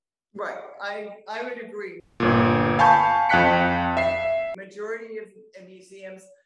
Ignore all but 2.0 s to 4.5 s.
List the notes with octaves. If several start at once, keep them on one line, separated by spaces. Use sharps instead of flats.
G1 A#2
F5 G#5 A5 B5 C#6 G6
F2 F5 G5 F#6 B6 C#7
E5 C7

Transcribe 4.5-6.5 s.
Majority of museums,